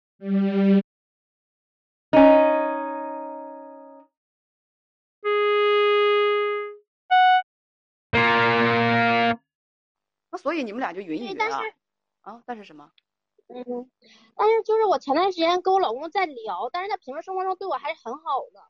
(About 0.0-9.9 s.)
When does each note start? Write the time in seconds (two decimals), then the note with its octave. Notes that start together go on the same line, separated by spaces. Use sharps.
0.19 G3
2.13 C#4 D#4
5.25 G#4
7.11 F#5
8.14 A#3 F4